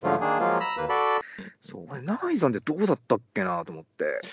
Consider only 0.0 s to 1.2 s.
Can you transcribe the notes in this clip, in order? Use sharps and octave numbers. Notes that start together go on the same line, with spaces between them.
G#2 D3 F3 F#3 A3 F4
D#3 A#3 D4 G#4
F3 F#3 G#3 A#3 F4
A#5 B5 E6
D#2 A#3 B4
F#4 A4 D5 B5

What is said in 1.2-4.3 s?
そうあれ永井さんってどうだったっけなと思って。